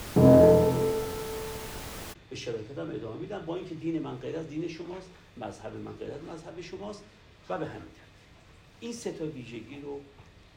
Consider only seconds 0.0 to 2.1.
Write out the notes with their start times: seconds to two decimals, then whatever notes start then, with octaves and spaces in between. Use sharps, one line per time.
0.16 F1
0.42 A4